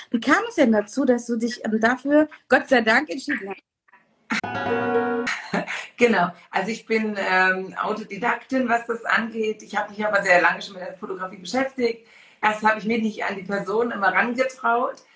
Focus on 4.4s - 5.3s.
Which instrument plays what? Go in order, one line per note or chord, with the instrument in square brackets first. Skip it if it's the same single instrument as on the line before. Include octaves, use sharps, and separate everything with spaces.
[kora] B3 [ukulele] G#5
[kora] C#4
[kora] B3 [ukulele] A#4
[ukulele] A#4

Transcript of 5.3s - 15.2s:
Genau, also ich bin ähm, Autodidaktin, was das angeht. Ich habe mich aber sehr lange schon mit der Fotografie beschäftigt. Erst habe ich mich nicht an die Person immer rangetraut.